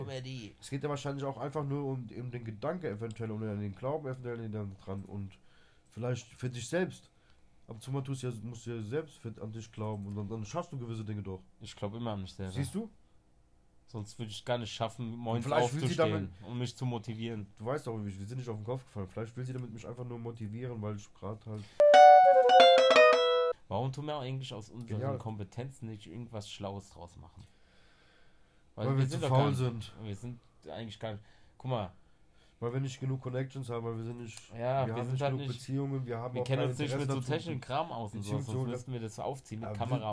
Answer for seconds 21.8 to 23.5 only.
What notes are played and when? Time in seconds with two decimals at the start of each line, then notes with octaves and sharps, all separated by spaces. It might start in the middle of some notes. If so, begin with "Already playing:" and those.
Already playing: D5
21.94 F#5
22.25 C#5
22.34 C5
22.43 B4
22.49 C5 F#5
22.60 F5
22.78 E5
22.90 E5
22.96 B4 D#5
23.13 E5